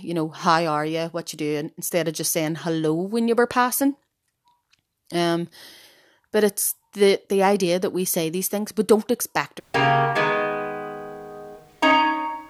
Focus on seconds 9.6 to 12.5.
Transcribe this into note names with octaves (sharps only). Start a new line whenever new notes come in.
C#3 A#3 G4
D#3 G#3 B3
C#4 D#4 A#5